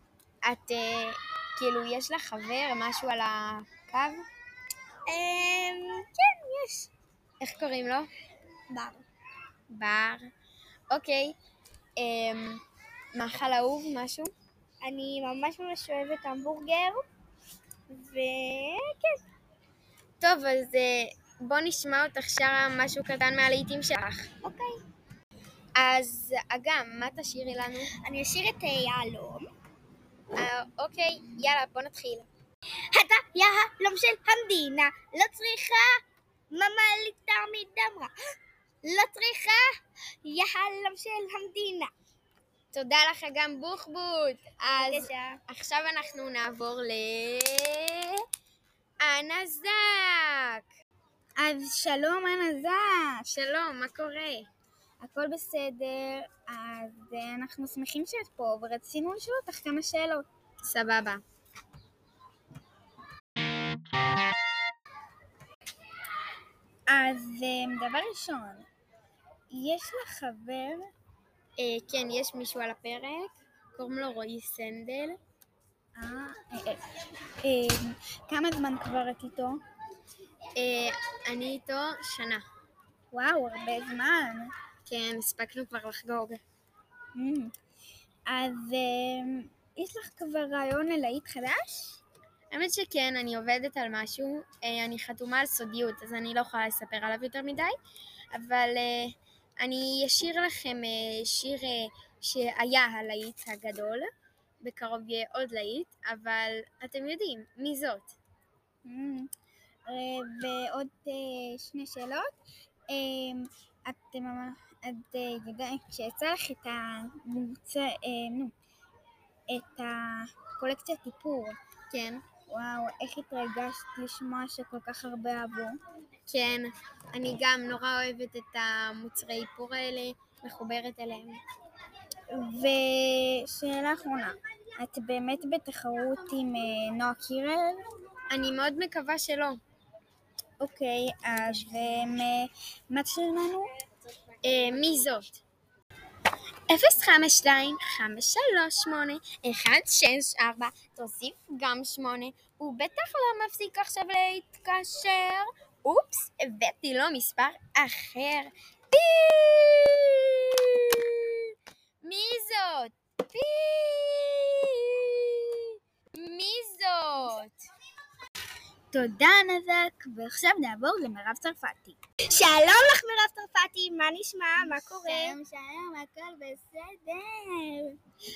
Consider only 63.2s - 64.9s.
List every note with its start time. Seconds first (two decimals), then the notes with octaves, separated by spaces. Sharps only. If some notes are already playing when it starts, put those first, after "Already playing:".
63.37 D#3 A#3
63.93 C#3 C4 G4 A#5
64.16 G3
64.32 F5 A#5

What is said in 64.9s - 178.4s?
אז אה, דבר ראשון, יש לך חבר? אה, כן, יש מישהו על הפרק, קוראים לו רועי סנדל. אה, אה, אה, אה, כמה זמן כבר את איתו? אה, אני איתו שנה. וואו, הרבה זמן. כן, הספקנו כבר לחגוג. Mm. אז אה, יש לך כבר רעיון ללהיט חדש? האמת שכן, אני עובדת על משהו, אה, אני חתומה על סודיות, אז אני לא יכולה לספר עליו יותר מדי, אבל אה, אני אשאיר לכם אה, שיר שהיה הלהיט הגדול, בקרוב יהיה עוד להיט, אבל אתם יודעים, מי זאת? Mm. אה, ועוד שני שאלות. את יודעת, כשיצא לך את המוצא, נו, את הקולקציית איפור, כן. וואו, איך התרגשת לשמוע שכל כך הרבה אהבו. כן, אני גם נורא אוהבת את המוצרי איפור האלה, מחוברת אליהם. ושאלה אחרונה, את באמת בתחרות עם אה, נועה קירל? אני מאוד מקווה שלא. אוקיי, אז אה, מה תשאיר לנו? אה, מי זאת? 052 538 164 תוסיף גם 8 הוא בטח לא מפסיק עכשיו להתקשר. אופס, הבאתי לו מספר אחר. פי מי זאת? פי מי זאת? תודה נזק, ועכשיו נעבור למירב צרפתי. שלום לך מירב צרפתי, מה נשמע? מה קורה? שלום שלום הכל בסדר